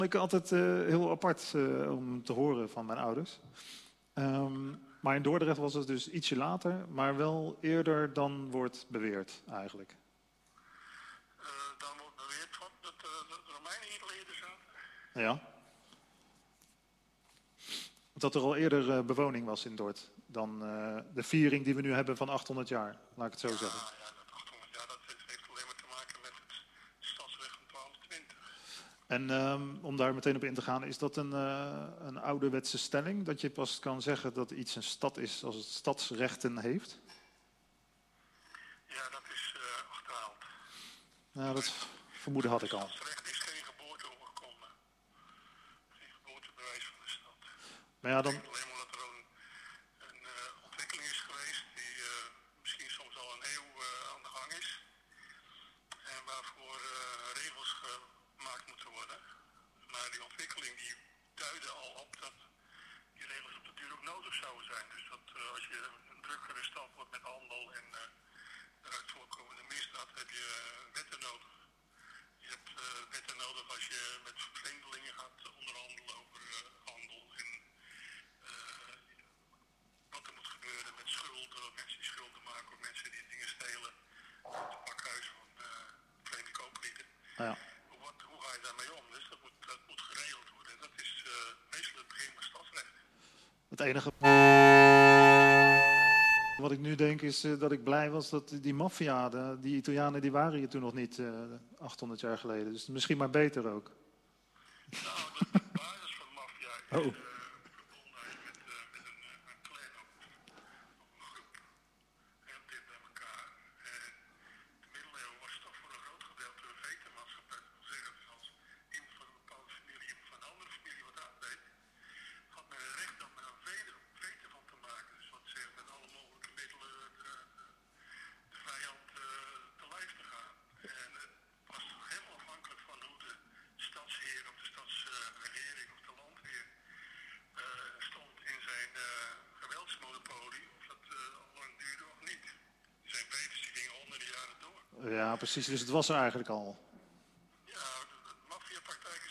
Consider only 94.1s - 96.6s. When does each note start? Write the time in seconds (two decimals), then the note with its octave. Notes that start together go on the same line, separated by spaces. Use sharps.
94.24 C#3 A5
95.21 A5